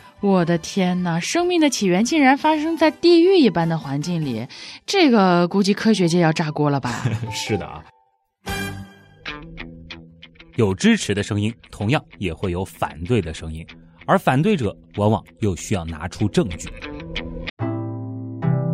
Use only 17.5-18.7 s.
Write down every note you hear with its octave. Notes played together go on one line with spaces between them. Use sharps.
A2 G3 C4 E4
C3 E3 G3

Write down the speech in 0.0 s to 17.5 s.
我的天哪！生命的起源竟然发生在地狱一般的环境里，这个估计科学界要炸锅了吧？是的啊。有支持的声音，同样也会有反对的声音，而反对者往往又需要拿出证据。